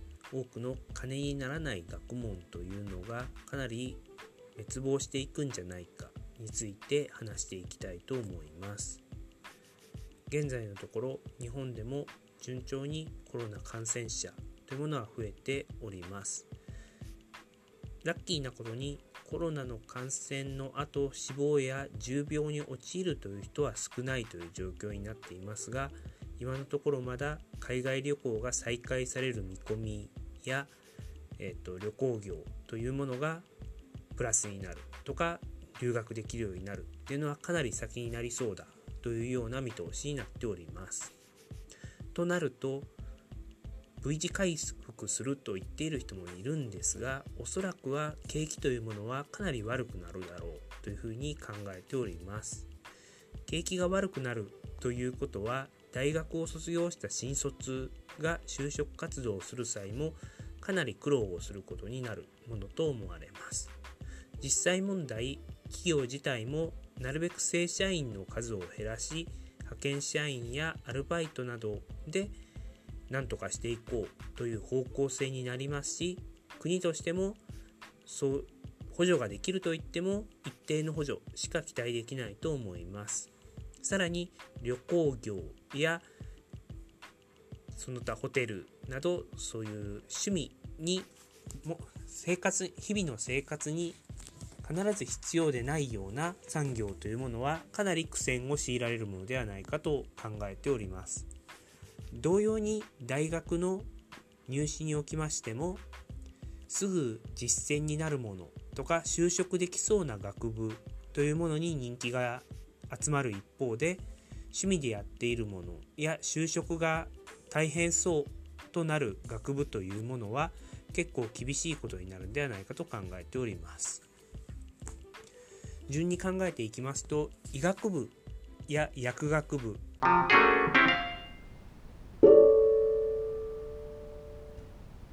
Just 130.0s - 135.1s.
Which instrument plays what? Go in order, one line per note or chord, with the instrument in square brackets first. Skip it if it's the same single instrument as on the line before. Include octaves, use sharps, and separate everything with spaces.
[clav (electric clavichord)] C3 F3
A3 A#3 C#4 D4 F#4 G#4
C4 C#4 E4 G4
F5
[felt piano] A4 C#5 D5